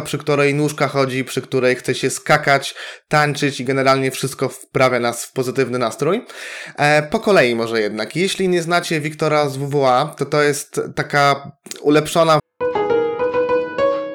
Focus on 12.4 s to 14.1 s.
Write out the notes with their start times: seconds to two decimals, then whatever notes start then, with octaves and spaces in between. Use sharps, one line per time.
12.61 B4
12.75 G#4
12.90 A#4
13.19 B4
13.34 B4
13.49 B4
13.78 C#5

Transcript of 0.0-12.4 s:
przy której nóżka chodzi, przy której chce się skakać, tańczyć i generalnie wszystko wprawia nas w pozytywny nastrój. E, po kolei może jednak. Jeśli nie znacie Wiktora z WWA, to to jest taka ulepszona